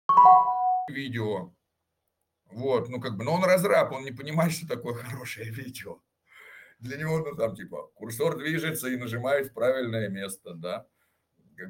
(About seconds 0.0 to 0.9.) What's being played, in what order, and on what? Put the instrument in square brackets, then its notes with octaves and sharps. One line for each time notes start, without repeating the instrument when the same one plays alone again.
[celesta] C#6
B5
F#5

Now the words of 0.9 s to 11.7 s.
видео, вот, ну как бы, но он разраб, он не понимает, что такое хорошее видео. Для него, ну там типа, курсор движется и нажимает в правильное место, да, как